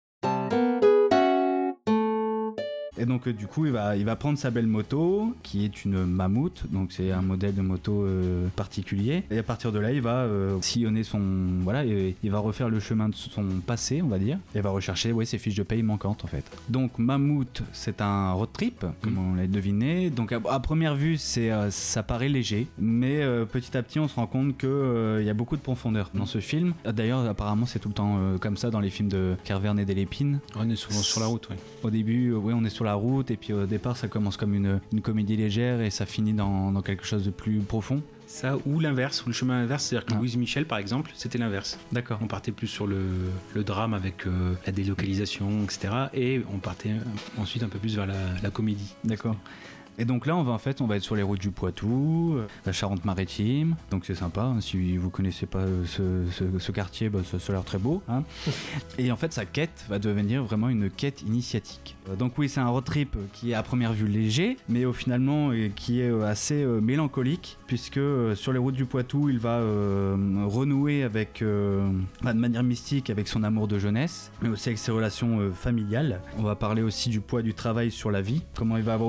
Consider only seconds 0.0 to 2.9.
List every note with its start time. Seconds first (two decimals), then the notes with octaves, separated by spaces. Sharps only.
0.23 C3 G3 A5
0.50 A#3 B3
0.82 G#4 B4
1.11 C#4 F#4 E5 F#5
1.87 A3
2.58 D5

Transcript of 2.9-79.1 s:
Et donc du coup, il va, il va prendre sa belle moto, qui est une Mammouth, donc c'est un modèle de moto particulier. Et à partir de là, il va sillonner son, voilà, et, il va refaire le chemin de son passé, on va dire. Et va rechercher, ouais, ses fiches de paye manquantes en fait. Donc Mammouth, c'est un road trip, comme on l'a Donc à, à première vue, c'est, euh, ça paraît léger, mais euh, petit à petit, on se rend compte que euh, il y a beaucoup de profondeur dans ce film. D'ailleurs, apparemment, c'est tout le temps comme ça dans les films de Carverne et Delépine. On est souvent sur la route, oui. Au début, oui, on est sur la route, et puis au départ, ça commence comme une, une comédie légère, et ça finit dans, dans quelque chose de plus profond. Ça, ou l'inverse, ou le chemin inverse, c'est-à-dire que Ah. Louise Michel, par exemple, c'était l'inverse. D'accord. On partait plus sur le, le drame avec euh, la délocalisation, etc. Et on partait ensuite un peu plus vers la, la comédie. D'accord. Et donc là, on va en fait, on va être sur les routes du Poitou, euh, la Charente-Maritime. Donc c'est sympa. hein. Si vous connaissez pas euh, ce, ce- ce quartier, bah, ça, ça a l'air très beau. hein. Et en fait, sa quête va devenir vraiment une quête initiatique. Euh, Donc oui, c'est un road trip qui est à première vue léger, mais au finalement euh, qui est euh, assez euh, mélancolique, puisque euh, sur les routes du Poitou, il va euh, renouer avec, euh, bah, de manière mystique avec son amour de jeunesse, mais aussi avec ses relations euh, familiales. On va parler aussi du poids du travail sur la vie, comment il va avoir